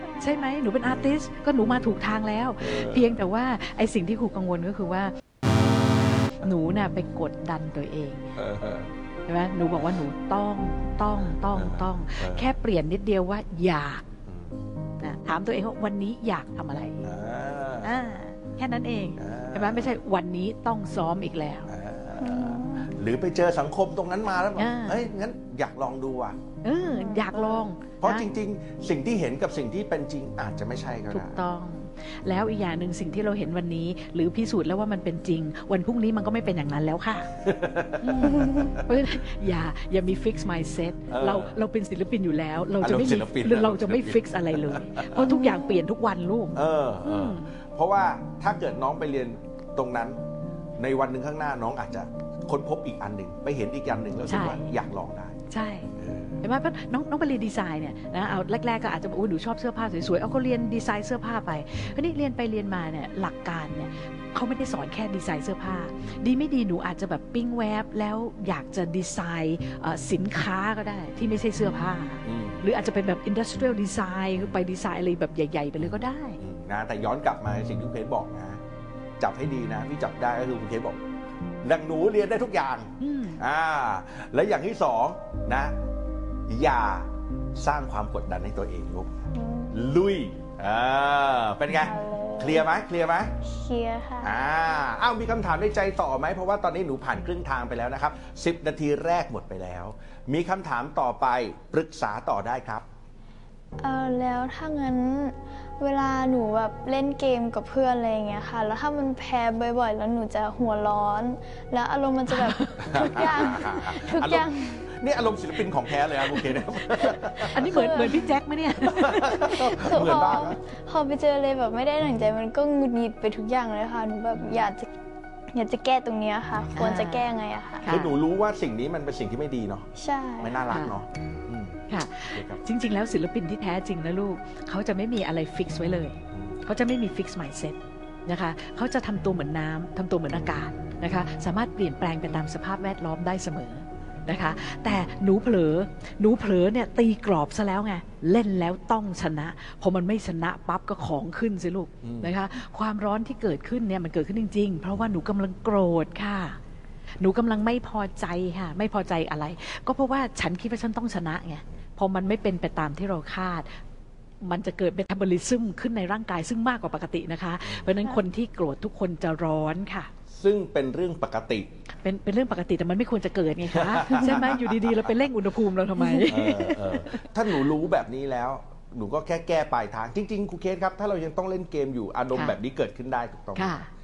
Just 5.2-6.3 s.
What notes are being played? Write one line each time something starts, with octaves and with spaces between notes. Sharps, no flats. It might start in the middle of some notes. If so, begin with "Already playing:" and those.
F#2 A2 C3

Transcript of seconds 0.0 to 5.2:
ใช่ไหมหนูเป็น artist ก็หนูมาถูกทางแล้วเออเพียงแต่ว่า ไอ้สิ่งที่ครูกังวลก็คือว่า